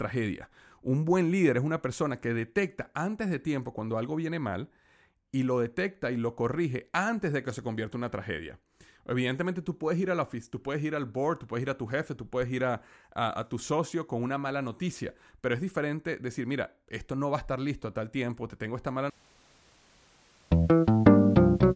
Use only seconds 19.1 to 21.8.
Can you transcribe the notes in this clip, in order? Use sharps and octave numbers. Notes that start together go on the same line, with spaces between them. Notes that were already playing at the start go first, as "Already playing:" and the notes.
E2
E3
A2
G#2 G3 A#3 D4
C2 G2 F3
C2 F#3